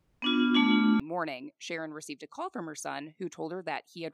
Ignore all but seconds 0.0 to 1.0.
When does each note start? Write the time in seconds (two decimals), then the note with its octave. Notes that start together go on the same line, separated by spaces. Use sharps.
0.22 B3 D4 F4
0.54 A3 D4 F4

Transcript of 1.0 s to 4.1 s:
morning, Sharon received a call from her son who told her that he had